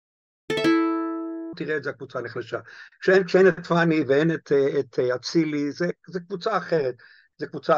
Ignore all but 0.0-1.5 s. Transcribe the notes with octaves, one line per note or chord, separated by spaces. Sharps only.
A4
E5
E4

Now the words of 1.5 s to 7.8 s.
תראה את זה הקבוצה נחלשה. כשאין, כשאין את פאני ואין את אצילי, זה, זה קבוצה אחרת, זה קבוצה